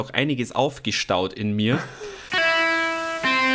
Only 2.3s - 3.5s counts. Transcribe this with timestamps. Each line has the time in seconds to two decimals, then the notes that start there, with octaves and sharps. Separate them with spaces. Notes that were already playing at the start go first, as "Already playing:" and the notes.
2.33 F#4
2.38 E4
3.25 C4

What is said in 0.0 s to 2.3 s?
auch einiges aufgestaut in mir.